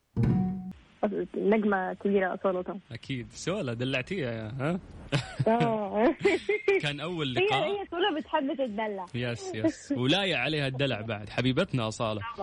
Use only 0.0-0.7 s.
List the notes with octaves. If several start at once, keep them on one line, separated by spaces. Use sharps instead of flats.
A#2
D3
F#3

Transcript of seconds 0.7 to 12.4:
نجمة كبيرة أصالة طبعا أكيد. سولا دلعتيها ها. كان أول هي لقاء؟ هي سولة بتحب تتدلع yes yes. ولاية عليها الدلع بعد حبيبتنا أصالة.